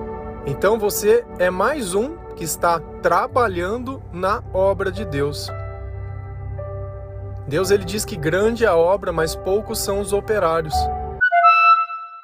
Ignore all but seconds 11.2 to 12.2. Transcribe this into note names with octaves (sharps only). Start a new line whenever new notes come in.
F#6
F5
E6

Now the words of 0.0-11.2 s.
Então você é mais um que está trabalhando na obra de Deus. Deus ele diz que grande é a obra, mas poucos são os operários.